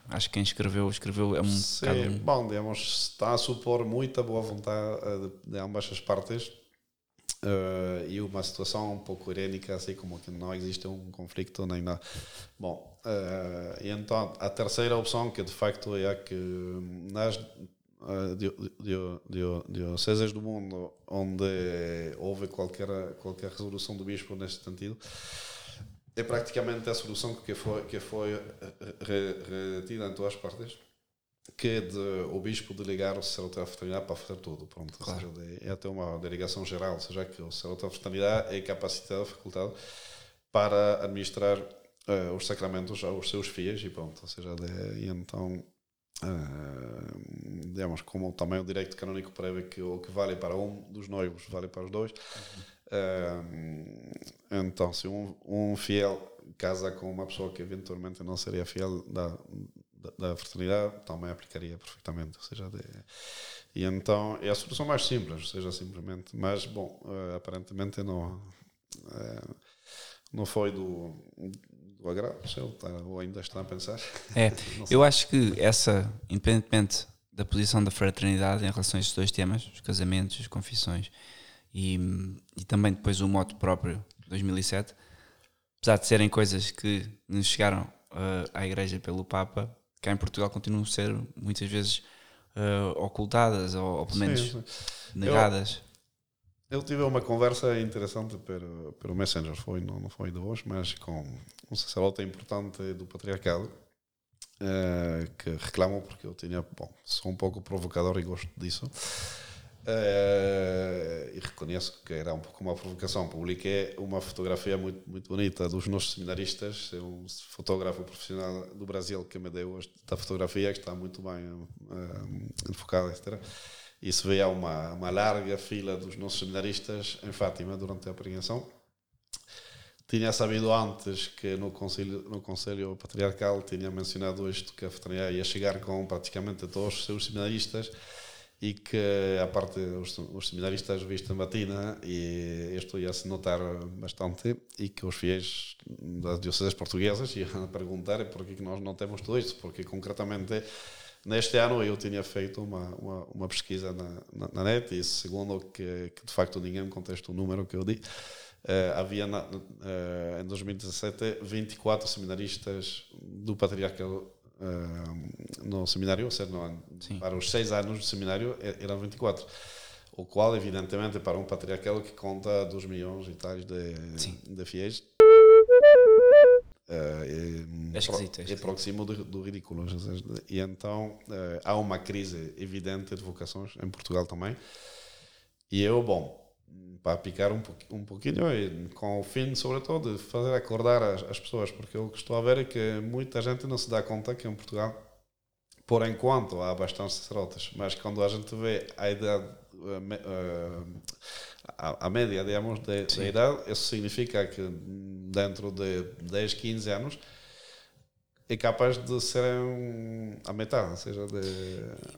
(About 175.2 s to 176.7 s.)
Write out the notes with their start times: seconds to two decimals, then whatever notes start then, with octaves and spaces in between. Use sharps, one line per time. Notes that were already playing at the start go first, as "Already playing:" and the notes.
Already playing: A4
175.69 B4
175.82 D5
175.95 B4
176.06 A4
176.19 B4
176.32 D5
176.44 B4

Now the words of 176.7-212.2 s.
Uh, é, esquisito, é, é próximo do, do, ridículo. E então há uma crise evidente de vocações em Portugal também. E eu, bom, para picar um, um pouquinho, e com o fim, sobretudo, de fazer acordar as, as, pessoas, porque o que estou a ver é que muita gente não se dá conta que em Portugal, por enquanto, há bastantes sacerdotes, mas quando a gente vê a idade. A, a média, digamos, de idade, isso significa que dentro de 10, 15 anos é capaz de serem a metade, ou seja, de...